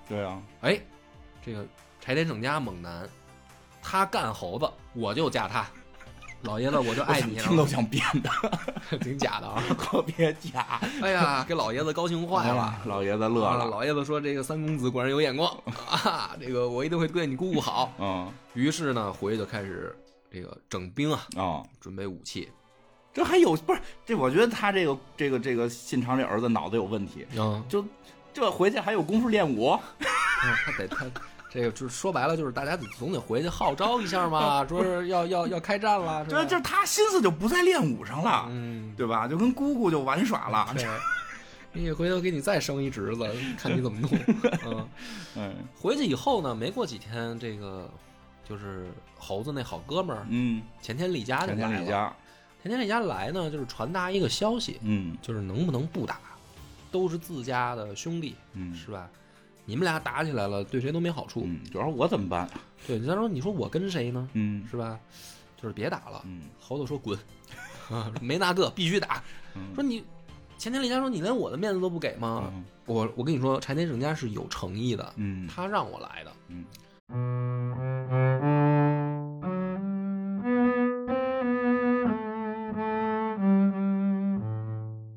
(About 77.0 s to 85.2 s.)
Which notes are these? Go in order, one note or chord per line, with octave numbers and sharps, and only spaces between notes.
B2
C3
C3
D3
F#3
G3
B3
C4
B3
A3
A3
G3
G3
A2